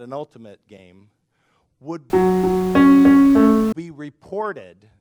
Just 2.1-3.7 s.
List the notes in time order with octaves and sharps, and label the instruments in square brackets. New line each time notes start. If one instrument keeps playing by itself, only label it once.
[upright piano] F#3
F#3
C#4
C#4
A3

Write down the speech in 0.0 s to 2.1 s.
an ultimate game would